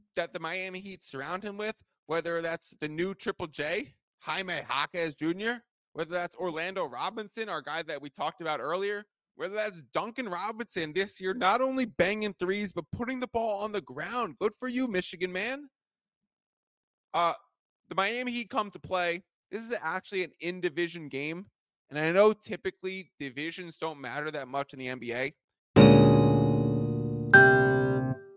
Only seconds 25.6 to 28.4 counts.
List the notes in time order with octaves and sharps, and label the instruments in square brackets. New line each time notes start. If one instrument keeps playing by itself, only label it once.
[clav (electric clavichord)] D2 A#2 [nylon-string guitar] G#3 C#4 [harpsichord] F#4 D#6
[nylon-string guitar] C3 [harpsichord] G3 [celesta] G6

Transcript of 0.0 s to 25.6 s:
that the Miami Heat surround him with, whether that's the new Triple J, Jaime Jaquez Jr., whether that's Orlando Robinson, our guy that we talked about earlier, whether that's Duncan Robinson this year, not only banging threes, but putting the ball on the ground. Good for you, Michigan man. Uh, the Miami Heat come to play. This is actually an in division game. And I know typically divisions don't matter that much in the NBA.